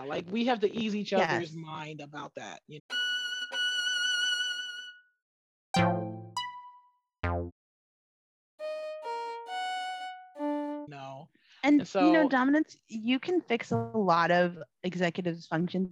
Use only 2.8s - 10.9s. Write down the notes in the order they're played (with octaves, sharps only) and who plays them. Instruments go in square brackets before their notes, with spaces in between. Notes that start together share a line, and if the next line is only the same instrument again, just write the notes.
[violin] F#6
F#6
[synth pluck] A2 F3 G5
B5
F2
[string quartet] D#5
A#4
F#5
D4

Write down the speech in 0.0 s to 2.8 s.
Like we have to ease each yes. other's mind about that, you